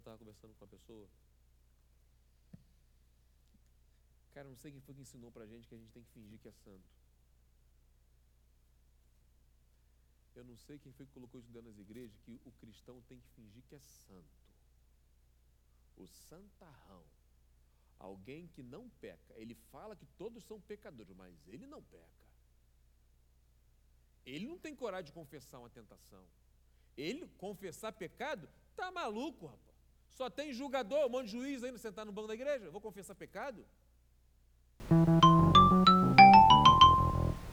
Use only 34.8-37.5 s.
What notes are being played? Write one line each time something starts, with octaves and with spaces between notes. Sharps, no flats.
E3
E3
E3 C6
F#1
F#3 D6
F#3
F#3 E6
C3
G3 G5
E1 A5
D2 B5
E1 C6
E1 C6
E1
E1